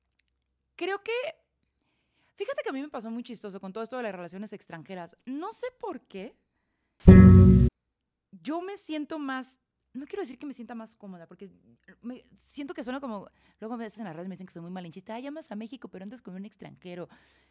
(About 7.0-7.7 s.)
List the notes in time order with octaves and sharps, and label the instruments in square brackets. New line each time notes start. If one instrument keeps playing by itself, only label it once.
[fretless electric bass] C2 F#2 A#2 F#3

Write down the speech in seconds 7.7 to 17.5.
yo me siento más no quiero decir que me sienta más cómoda, porque siento que suena como, luego a veces en las redes me dicen que soy muy malinchista, ah, llamas a México, pero andas con un extranjero